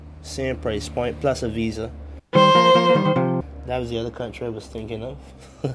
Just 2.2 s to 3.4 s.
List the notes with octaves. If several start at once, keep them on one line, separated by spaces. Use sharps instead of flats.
D#3 G3 C5
F3 A#3
F3 A#3
A#3
D#3 G3
D#3
C3 F3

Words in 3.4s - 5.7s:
That was the other country I was thinking of.